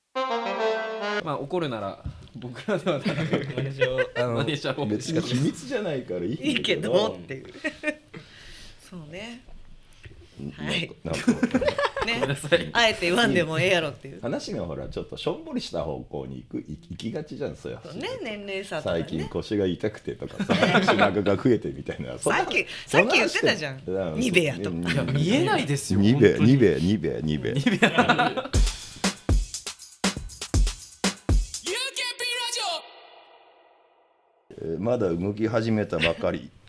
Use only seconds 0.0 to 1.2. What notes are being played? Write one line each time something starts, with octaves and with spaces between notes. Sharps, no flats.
C4
A#3
G3
A3
G#3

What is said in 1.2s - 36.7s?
まあ怒るなら僕らではなくマネージャーをあマネージャーを。別に秘密じゃないからいいいいけどっていう。そうねはい。なんかね。あえて言わんでもええやろっていう。話がほらちょっとしょんぼりした方向に行く行きがちじゃんそうやね年齢差とか最近ね腰が痛くてとかさ品がが増えてみたいな。さっきさっき言ってたじゃん。うんニベアとや見えないですよニベ本当に。ニベニベニベ。えーまだ動き始めたばかり